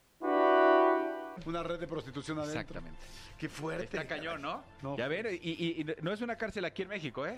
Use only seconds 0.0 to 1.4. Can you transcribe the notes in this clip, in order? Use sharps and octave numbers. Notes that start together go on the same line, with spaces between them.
D4 E4 F#4 G4 B4